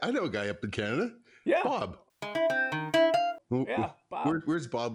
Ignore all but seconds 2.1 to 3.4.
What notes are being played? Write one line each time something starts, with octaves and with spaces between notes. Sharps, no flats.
G#3
E4
C4
D#3
E4
F5